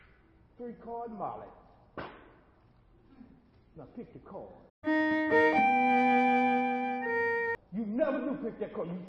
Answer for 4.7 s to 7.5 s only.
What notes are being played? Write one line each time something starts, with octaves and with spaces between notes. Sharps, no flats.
D#4
D#4 A#4
B3 G5
A#4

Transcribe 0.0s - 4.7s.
three card molly. Now pick the card.